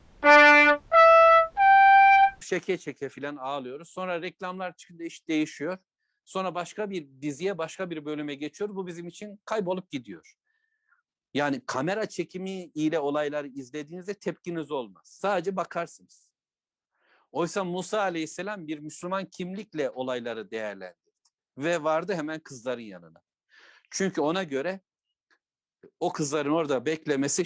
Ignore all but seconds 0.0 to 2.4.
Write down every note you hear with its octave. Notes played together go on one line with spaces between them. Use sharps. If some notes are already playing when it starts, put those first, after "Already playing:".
D4
E5
G5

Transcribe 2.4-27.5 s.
çeke çeke filan ağlıyoruz. Sonra reklamlar çıkınca iş değişiyor. Sonra başka bir diziye, başka bir bölüme geçiyor. Bu bizim için kaybolup gidiyor. Yani kamera çekimi ile olayları izlediğinizde tepkiniz olmaz. Sadece bakarsınız. Oysa Musa Aleyhisselam bir Müslüman kimlikle olayları değerlendirdi. Ve vardı hemen kızların yanına. Çünkü ona göre o kızların orada beklemesi